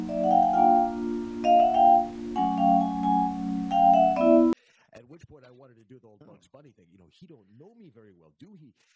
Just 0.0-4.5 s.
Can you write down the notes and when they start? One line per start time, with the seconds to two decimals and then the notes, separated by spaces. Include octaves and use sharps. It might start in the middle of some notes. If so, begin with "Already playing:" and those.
Already playing: F#3 A#3 D#4
0.09 D5 E5
0.24 F#5
0.31 F5 G5
0.43 F#5 G#5
0.53 A#3 D4 F4 F5 G5
1.44 D#5 F5
1.59 E5 F#5
1.74 F5 G5
2.36 F#3 A3 C#4 F#5 G#5
2.58 F5 G5
2.81 G#5
3.03 F#5 G#5
3.71 F5 G5
3.94 E5 F#5
4.16 B3 E4 D5 E5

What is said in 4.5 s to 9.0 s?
At which point I wanted to do the old oh. Bugs Bunny thing. You know, he don't know me very well, do he?